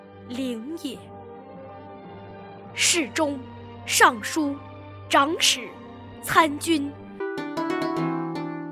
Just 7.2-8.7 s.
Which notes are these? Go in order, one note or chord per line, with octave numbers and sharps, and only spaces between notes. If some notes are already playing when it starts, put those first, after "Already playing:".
Already playing: E4 G4 B4
D4
E4
F#4
E4
E3 A3 C4
D4